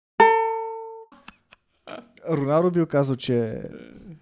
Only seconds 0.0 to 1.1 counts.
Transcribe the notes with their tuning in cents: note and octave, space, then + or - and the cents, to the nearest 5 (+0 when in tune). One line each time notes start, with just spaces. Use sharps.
A4 +35 A#5 +0